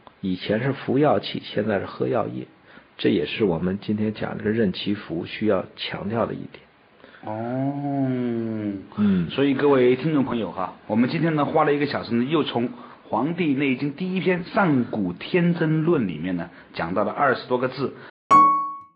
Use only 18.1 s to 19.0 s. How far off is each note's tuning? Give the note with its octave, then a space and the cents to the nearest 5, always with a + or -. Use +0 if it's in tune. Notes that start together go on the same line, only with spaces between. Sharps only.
C#6 +0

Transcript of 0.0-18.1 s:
以前是服药气，现在是喝药液，这也是我们今天讲这个任其福需要强调的一点。哦，嗯所以各位听众朋友哈，我们今天呢花了一个小时呢，又从《黄帝内经》第一篇《上古天真论》里面呢讲到了二十多个字。